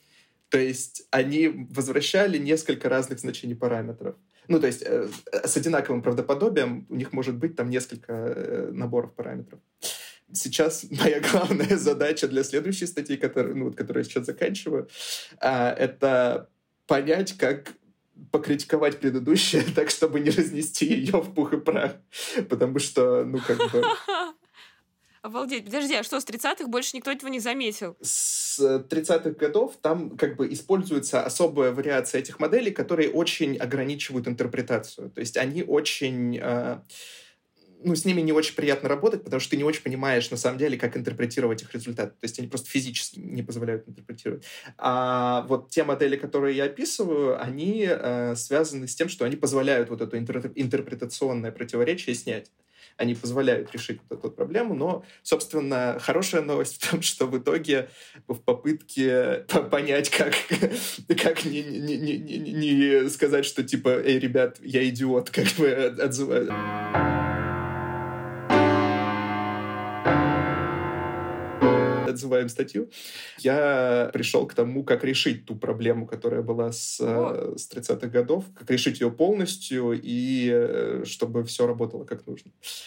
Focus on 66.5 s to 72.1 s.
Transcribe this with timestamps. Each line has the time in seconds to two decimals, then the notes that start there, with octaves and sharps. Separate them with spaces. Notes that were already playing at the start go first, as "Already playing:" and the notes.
Already playing: A1 G#2
66.94 F1 F2 D3
68.50 G#2 G#3 D4 F#4
70.05 F#1 F2 D3
71.61 B2 A3 C#4 G#4 B4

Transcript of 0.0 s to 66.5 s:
То есть они возвращали несколько разных значений параметров. Ну, то есть э, с одинаковым правдоподобием у них может быть там несколько э, наборов параметров сейчас моя главная задача для следующей статьи, которую, ну, вот, которую я сейчас заканчиваю, а, это понять, как покритиковать предыдущее так, чтобы не разнести ее в пух и прах. Потому что, ну, как бы... Обалдеть. Подожди, а что, с 30-х больше никто этого не заметил? С 30-х годов там как бы используется особая вариация этих моделей, которые очень ограничивают интерпретацию. То есть они очень... Э, ну, с ними не очень приятно работать, потому что ты не очень понимаешь, на самом деле, как интерпретировать их результаты. То есть они просто физически не позволяют интерпретировать. А вот те модели, которые я описываю, они э, связаны с тем, что они позволяют вот это интерпретационное противоречие снять они позволяют решить вот эту проблему, но, собственно, хорошая новость в том, что в итоге в попытке понять, как, как не, не, не, не, сказать, что типа, эй, ребят, я идиот, как мы отзываем,